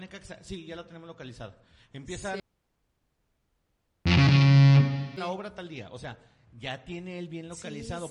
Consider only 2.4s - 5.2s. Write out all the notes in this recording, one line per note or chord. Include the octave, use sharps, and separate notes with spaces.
F2
C#3
C#3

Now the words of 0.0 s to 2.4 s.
Necaxa. Sí, ya la tenemos localizada. Empieza Sí.